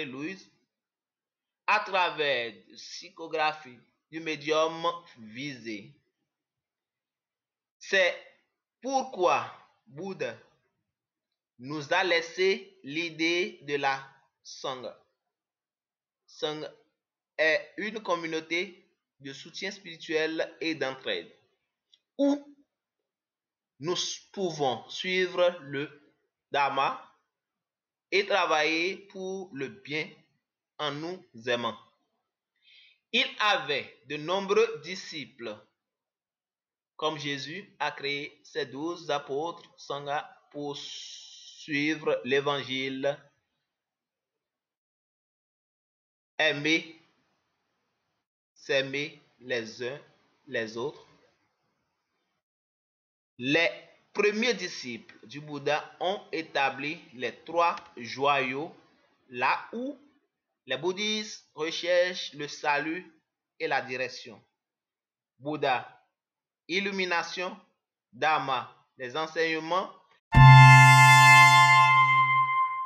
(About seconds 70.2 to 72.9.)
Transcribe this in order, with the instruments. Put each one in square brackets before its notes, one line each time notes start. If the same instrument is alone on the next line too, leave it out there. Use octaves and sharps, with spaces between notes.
[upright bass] C3 C4 [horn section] F5 A5 [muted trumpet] C6